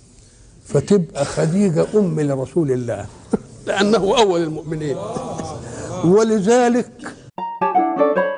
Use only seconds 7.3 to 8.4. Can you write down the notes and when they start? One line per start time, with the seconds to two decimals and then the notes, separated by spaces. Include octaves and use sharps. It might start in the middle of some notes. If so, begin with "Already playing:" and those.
7.38 A#5
7.61 G4 C#5 G#5 A5
7.75 D4 E4 A#4 F#5
7.96 C#4 D4 A4 D5
8.16 C5 C#5 B5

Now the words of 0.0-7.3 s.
فتبقى خديجة أم لرسول الله لأنه أول المؤمنين. ولذلك